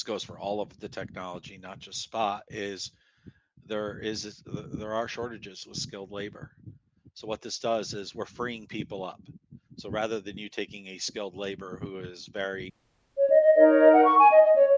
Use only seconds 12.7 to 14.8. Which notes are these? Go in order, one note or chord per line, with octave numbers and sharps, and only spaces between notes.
C#5
D#5
D#5
D#4 A#4 C#5 D#5
C#5
D#5
F#5
C#6
G#5
D#5
D#5
C#5